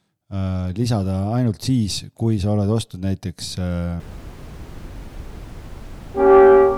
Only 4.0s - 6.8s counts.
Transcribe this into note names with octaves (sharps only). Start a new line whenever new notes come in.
A#3 C#4 G4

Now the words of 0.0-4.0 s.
lisada ainult siis, kui sa oled ostnud näiteks